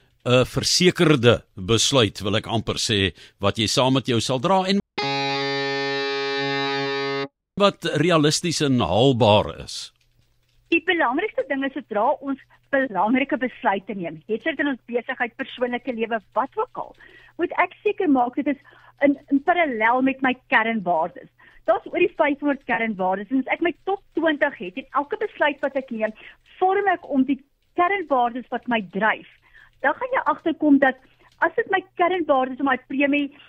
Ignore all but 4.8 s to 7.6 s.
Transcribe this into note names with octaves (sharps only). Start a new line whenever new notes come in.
C#4 G#4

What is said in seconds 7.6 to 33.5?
wat realisties en haalbaar is. Die belangrikste ding is sodra ons belangrike besluite neem, het dit in ons besigheid, persoonlike lewe, wat ook al, moet ek seker maak dit is in, in parallel met my kernwaardes. Daar's oor die 500 kernwaardes en as ek my top 20 het en elke besluit wat ek neem, vorm ek om die kernwaardes wat my dryf. Dan gaan jy agterkom dat as dit my kernwaardes om my premie